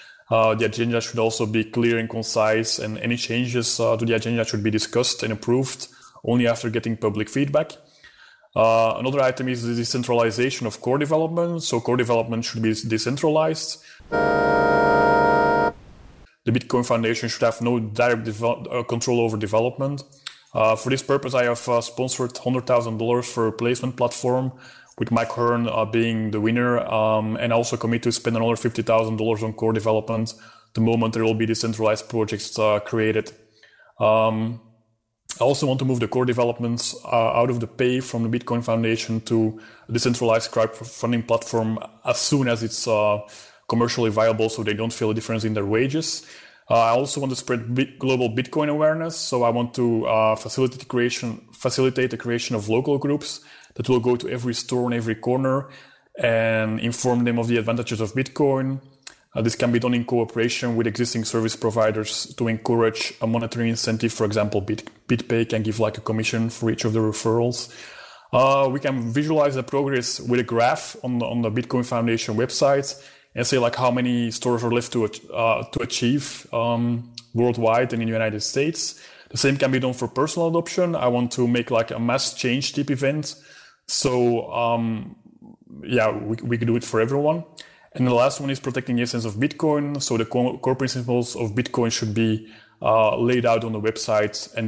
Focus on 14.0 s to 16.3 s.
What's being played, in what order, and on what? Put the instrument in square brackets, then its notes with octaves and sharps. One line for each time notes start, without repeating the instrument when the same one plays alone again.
[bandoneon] D2 C#3 G3 D#4 A#4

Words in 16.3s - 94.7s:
The Bitcoin Foundation should have no direct uh, control over development. Uh, for this purpose, I have uh, sponsored $100,000 for a replacement platform, with Mike Hearn uh, being the winner, um, and I also commit to spend another $50,000 on core development the moment there will be decentralized projects created. Um, I also want to move the core developments uh, out of the pay from the Bitcoin Foundation to a decentralized crowdfunding platform as soon as it's uh, commercially viable so they don't feel a difference in their wages. Uh, I also want to spread bit- global Bitcoin awareness, so I want to uh, facilitate the creation facilitate the creation of local groups that will go to every store in every corner and inform them of the advantages of Bitcoin, uh, this can be done in cooperation with existing service providers to encourage a monetary incentive. For example, Bit, BitPay can give like a commission for each of the referrals. Uh, we can visualize the progress with a graph on the, on the Bitcoin Foundation website and say like how many stores are left to uh, to achieve um, worldwide and in the United States. The same can be done for personal adoption. I want to make like a mass change type event. So um, yeah, we, we can do it for everyone. And the last one is protecting the essence of Bitcoin. So the core principles of Bitcoin should be uh, laid out on the website and